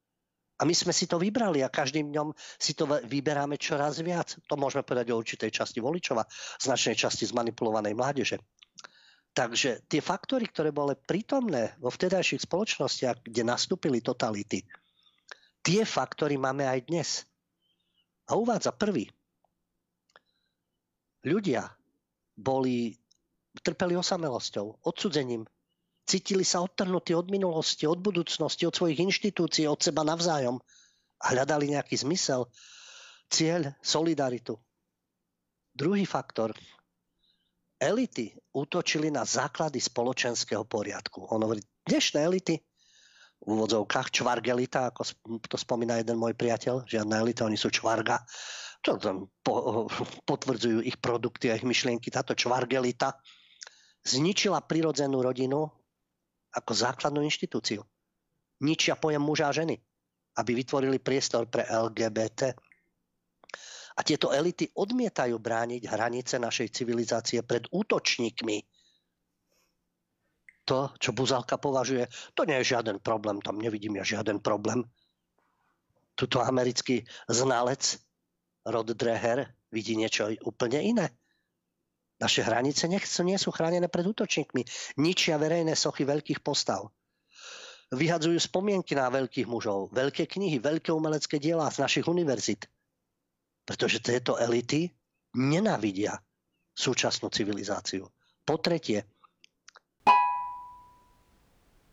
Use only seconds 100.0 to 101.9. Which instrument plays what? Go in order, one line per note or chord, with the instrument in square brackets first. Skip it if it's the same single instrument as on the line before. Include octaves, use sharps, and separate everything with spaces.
[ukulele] G#5 B5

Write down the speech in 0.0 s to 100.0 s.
A my sme si to vybrali a každým dňom si to vyberáme čoraz viac. To môžeme povedať o určitej časti voličova, značnej časti zmanipulovanej mládeže. Takže tie faktory, ktoré boli prítomné vo vtedajších spoločnostiach, kde nastúpili totality, tie faktory máme aj dnes. A uvádza prvý. Ľudia boli, trpeli osamelosťou, odsudzením, Cítili sa odtrhnutí od minulosti, od budúcnosti, od svojich inštitúcií, od seba navzájom. Hľadali nejaký zmysel, cieľ, solidaritu. Druhý faktor. Elity útočili na základy spoločenského poriadku. On hovorí, dnešné elity, v úvodzovkách čvargelita, ako to spomína jeden môj priateľ, žiadna elita, oni sú čvarga. Čo tam po, potvrdzujú ich produkty a ich myšlienky. Táto čvargelita zničila prirodzenú rodinu, ako základnú inštitúciu. Ničia pojem muža a ženy, aby vytvorili priestor pre LGBT. A tieto elity odmietajú brániť hranice našej civilizácie pred útočníkmi. To, čo Buzalka považuje, to nie je žiaden problém, tam nevidím ja žiaden problém. Tuto americký znalec Rod Dreher vidí niečo úplne iné. Naše hranice nechcú, nie sú chránené pred útočníkmi. Ničia verejné sochy veľkých postav. Vyhadzujú spomienky na veľkých mužov, veľké knihy, veľké umelecké diela z našich univerzit. Pretože tieto elity nenávidia súčasnú civilizáciu. Po tretie,